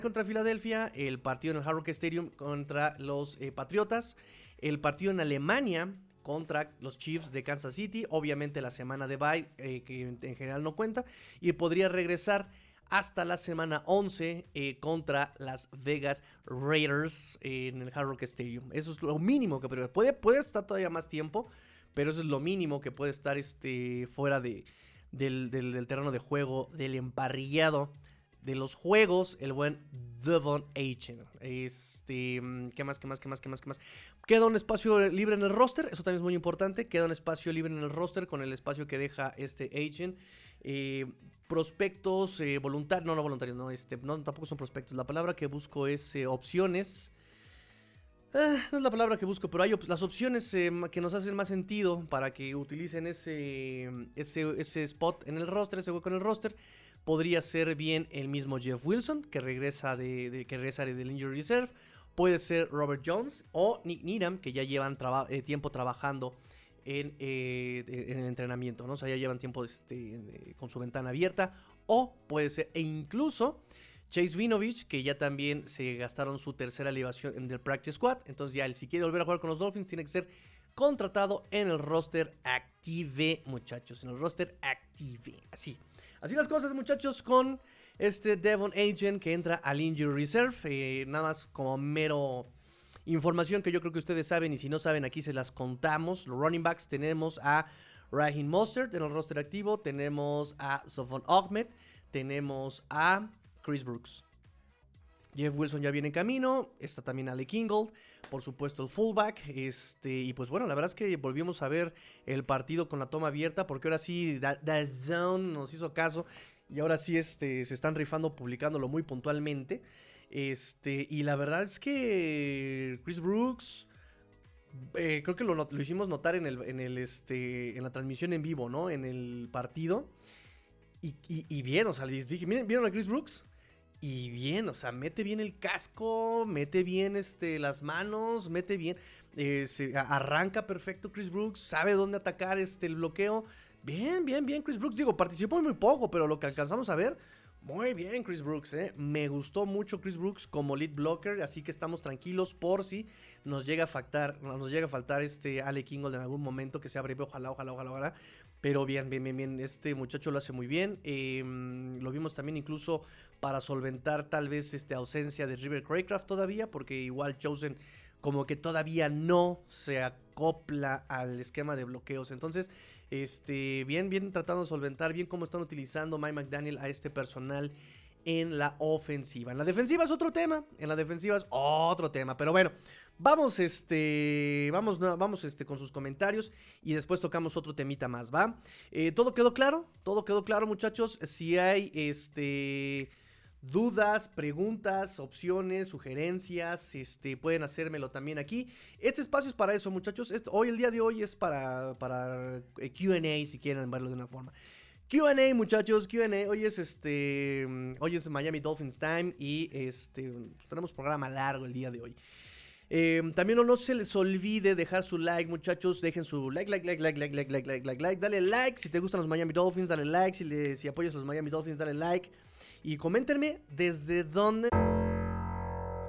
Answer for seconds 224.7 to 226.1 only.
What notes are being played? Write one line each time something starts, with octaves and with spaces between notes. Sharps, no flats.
F1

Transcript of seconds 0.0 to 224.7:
contra Filadelfia, el partido en el Hard Rock Stadium contra los eh, Patriotas, el partido en Alemania contra los Chiefs de Kansas City, obviamente la semana de bye eh, que en general no cuenta y podría regresar hasta la semana 11 eh, contra las Vegas Raiders en el Hard Rock Stadium. Eso es lo mínimo que puede, puede estar todavía más tiempo, pero eso es lo mínimo que puede estar este, fuera de, del, del terreno de juego, del emparrillado de los juegos, el buen Devon Achen. Este, ¿qué más, qué más, qué más, qué más, qué más? Queda un espacio libre en el roster, eso también es muy importante. Queda un espacio libre en el roster con el espacio que deja este Achen. Eh, prospectos eh, voluntarios, no, no voluntarios, no, este, no, tampoco son prospectos. La palabra que busco es eh, opciones. Ah, no es la palabra que busco, pero hay las opciones que nos hacen más sentido para que utilicen ese, ese, ese spot en el roster, ese hueco en el roster Podría ser bien el mismo Jeff Wilson, que regresa, de, que regresa del Injury Reserve. Puede ser Robert Jones o Nick Needham, que ya llevan eh, tiempo trabajando en, eh, en, el entrenamiento, ¿no? O sea, ya llevan tiempo este, con su ventana abierta. O puede ser, e incluso Chase Vinovich, que ya también se gastaron su tercera elevación en el Practice Squad. Entonces, ya si quiere volver a jugar con los Dolphins, tiene que ser contratado en el roster Active, muchachos. En el roster Active. Así. Así las cosas, muchachos, con este Devon Agent que entra al Injury Reserve. Eh, nada más como mero información que yo creo que ustedes saben y si no saben aquí se las contamos. Los running backs tenemos a Raheem Mostert en el roster activo, tenemos a Sofon Ahmed, tenemos a Chris Brooks. Jeff Wilson ya viene en camino, está también Ale Kingold, por supuesto el fullback, este, y pues bueno, la verdad es que volvimos a ver el partido con la toma abierta, porque ahora sí The Zone nos hizo caso, y ahora sí este, se están rifando publicándolo muy puntualmente, este, y la verdad es que Chris Brooks... Eh, creo que lo, hicimos notar en, el, en, el, este, en la transmisión en vivo, ¿no? En el partido. Y, y bien, o sea, les dije, miren, ¿vieron a Chris Brooks? Y bien, o sea, mete bien el casco, mete bien este, las manos, mete bien, eh, se arranca perfecto Chris Brooks, sabe dónde atacar este, el bloqueo. Bien, bien, bien Chris Brooks. Digo, participó muy poco, pero lo que alcanzamos a ver, muy bien Chris Brooks. ¿eh? Me gustó mucho Chris Brooks como lead blocker, así que estamos tranquilos por si nos llega a faltar, nos llega a faltar este Ale Kingold en algún momento que se abre, ojalá, ojalá, ojalá, ojalá. Pero bien, bien, bien, bien. Este muchacho lo hace muy bien. Em, lo vimos también incluso para solventar tal vez esta ausencia de River Craycraft todavía, porque igual Chosen como que todavía no se acopla al esquema de bloqueos. Entonces, este, bien, bien tratando de solventar, bien cómo están utilizando Mike McDaniel a este personal en la ofensiva. En la defensiva es otro tema, en la defensiva es otro tema, pero bueno, vamos este, vamos, vamos este con sus comentarios y después tocamos otro temita más, ¿va? Eh, todo quedó claro, todo quedó claro, muchachos. Si hay este dudas, preguntas, opciones, sugerencias, este, pueden hacérmelo también aquí. Este espacio es para eso, muchachos. hoy, el día de hoy es para, para eh, QA, si quieren verlo de una forma. QA, muchachos, QA. Hoy es este. Hoy es Miami Dolphins Time y este. tenemos programa largo el día de hoy. Eh, también no, se les olvide dejar su like, muchachos. Dejen su like, like, like, like, like, like, like, like, like, like. Dale like si te gustan los Miami Dolphins, dale like. Si, si apoyas a los Miami Dolphins, dale like. Y coméntenme desde dónde